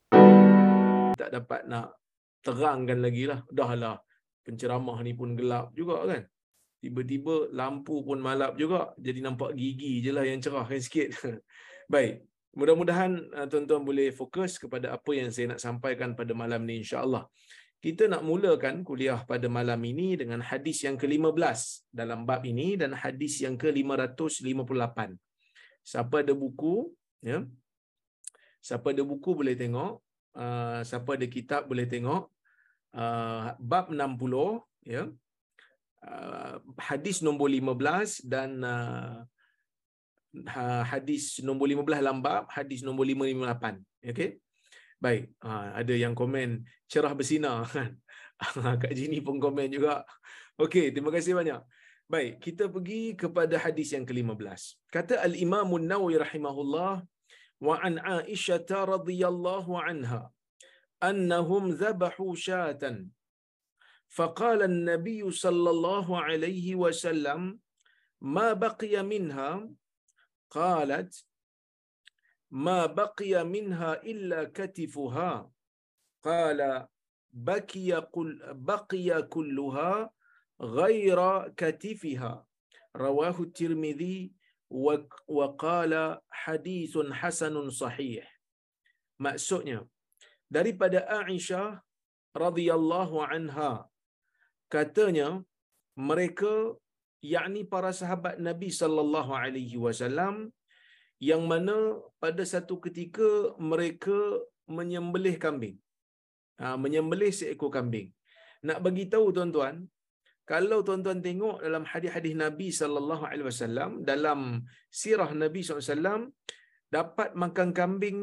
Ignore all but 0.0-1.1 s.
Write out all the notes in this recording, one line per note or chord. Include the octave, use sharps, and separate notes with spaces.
D#3 G3 B3 F#4 A4